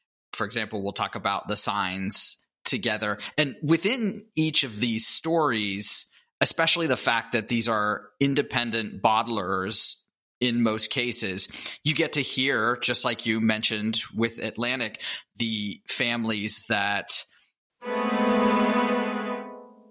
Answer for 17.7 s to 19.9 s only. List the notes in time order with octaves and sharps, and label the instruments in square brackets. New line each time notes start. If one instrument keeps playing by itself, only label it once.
[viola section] G#3 A3 B3 C4 B4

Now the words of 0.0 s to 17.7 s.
For example, we'll talk about the signs together. And within each of these stories, especially the fact that these are independent bottlers in most cases, you get to hear, just like you mentioned with Atlantic, the families that